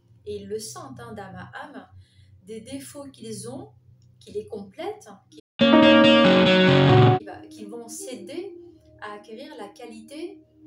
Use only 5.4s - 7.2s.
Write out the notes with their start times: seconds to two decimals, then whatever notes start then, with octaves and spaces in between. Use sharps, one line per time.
5.61 A#3 C#4
5.73 D#4
5.83 A#3 C#4
6.04 A#3
6.25 F#3
6.46 F#3
6.68 C#3
6.89 A#2 F#4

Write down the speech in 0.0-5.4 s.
et ils le sentent hein, d'âme à âme, des défauts qu'ils ont, qui les complètent,